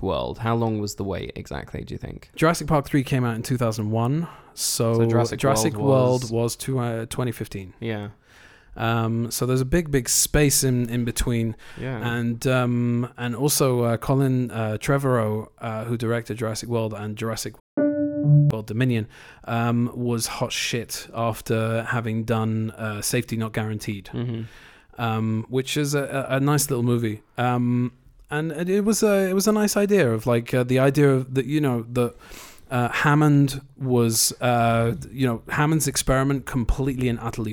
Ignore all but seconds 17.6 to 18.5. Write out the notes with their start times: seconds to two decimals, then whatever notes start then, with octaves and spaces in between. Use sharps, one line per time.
17.77 D4
18.23 D3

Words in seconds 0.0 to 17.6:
World? How long was the wait exactly, do you think? Jurassic Park 3 came out in 2001. So, So Jurassic Jurassic, World World, was- was, to, uh, 2015. Yeah. Um, so there's a big, big space in, in between. Yeah. And um, and also uh, Colin uh, Trevorrow, uh, who directed Jurassic World and Jurassic